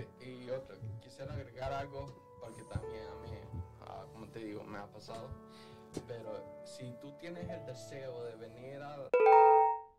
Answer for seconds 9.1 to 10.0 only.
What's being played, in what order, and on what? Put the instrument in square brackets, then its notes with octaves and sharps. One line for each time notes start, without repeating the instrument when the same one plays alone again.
[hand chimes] B4
A4
G5
A#5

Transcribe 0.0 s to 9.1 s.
Y otra, quisiera agregar algo, porque también a mí, ah, como te digo, me ha pasado. Pero si tú tienes el deseo de venir a,